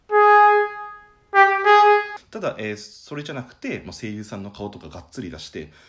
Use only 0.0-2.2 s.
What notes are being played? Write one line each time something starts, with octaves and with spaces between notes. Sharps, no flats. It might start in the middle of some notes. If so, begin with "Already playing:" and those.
G#4
G4
G#4